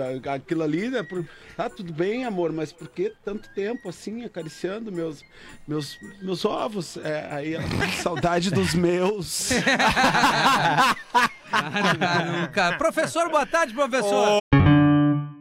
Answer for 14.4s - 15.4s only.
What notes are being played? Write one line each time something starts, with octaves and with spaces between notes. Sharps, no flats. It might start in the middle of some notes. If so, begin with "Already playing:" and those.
C#3
F#2
D3